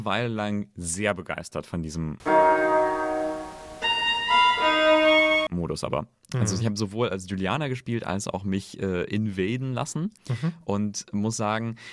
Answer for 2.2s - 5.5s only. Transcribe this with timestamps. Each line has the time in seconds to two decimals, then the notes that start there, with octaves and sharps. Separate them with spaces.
2.26 D#3 F#3 D#4 F5
3.82 A#5
4.26 F5 B5
4.60 D#4
5.05 C#6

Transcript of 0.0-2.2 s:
Weile lang sehr begeistert von diesem